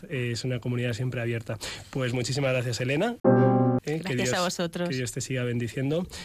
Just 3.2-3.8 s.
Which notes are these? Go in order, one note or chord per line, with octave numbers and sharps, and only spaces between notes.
B2 G3 C4 G4 C5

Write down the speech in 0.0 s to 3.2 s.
Es una comunidad siempre abierta. Pues muchísimas gracias, Elena.